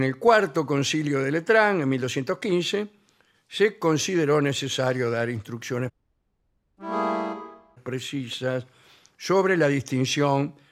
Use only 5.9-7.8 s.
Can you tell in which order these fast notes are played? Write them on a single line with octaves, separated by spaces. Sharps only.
G3 E4 A3 A#3 G#4